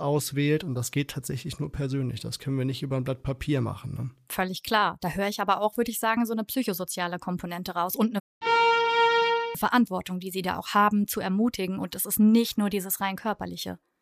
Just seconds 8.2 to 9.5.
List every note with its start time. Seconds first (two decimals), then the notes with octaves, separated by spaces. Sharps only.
8.44 A#4
8.86 A#4